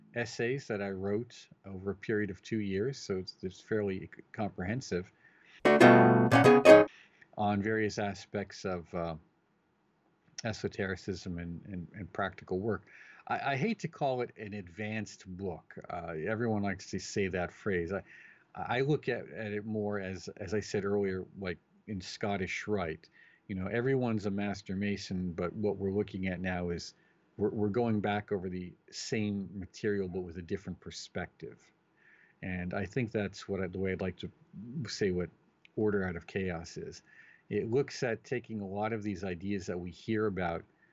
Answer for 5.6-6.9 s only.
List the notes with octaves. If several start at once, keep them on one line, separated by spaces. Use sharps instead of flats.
A3 D4 F#4
B2 G3 A3 B3 F4 F#4
A#2 C#4 F#5
C#3 B3 G#4
D#4 G#4 A4 C#5 D#5